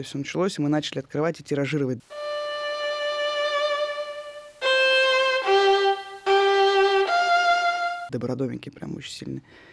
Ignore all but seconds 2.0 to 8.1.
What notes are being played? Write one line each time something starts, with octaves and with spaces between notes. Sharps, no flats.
D5
C5
G4
G4
F5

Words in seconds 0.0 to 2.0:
все началось, и мы начали открывать и тиражировать